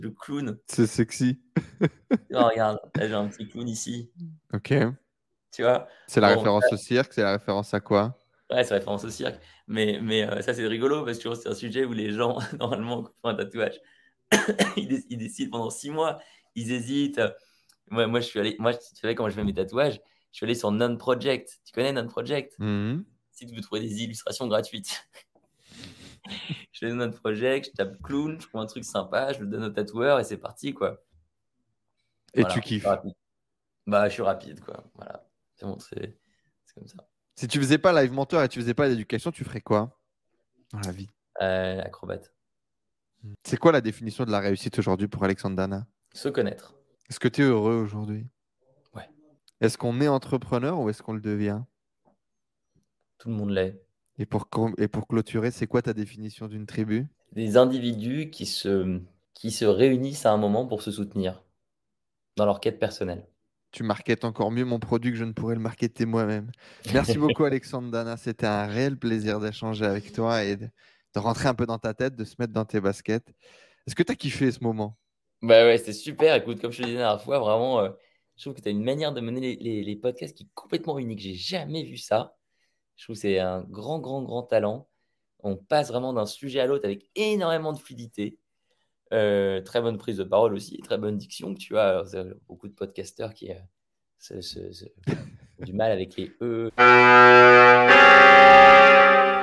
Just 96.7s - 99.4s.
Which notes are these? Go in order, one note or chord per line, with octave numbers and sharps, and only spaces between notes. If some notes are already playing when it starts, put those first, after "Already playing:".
B2
G3 C4 C#4 G4 G#4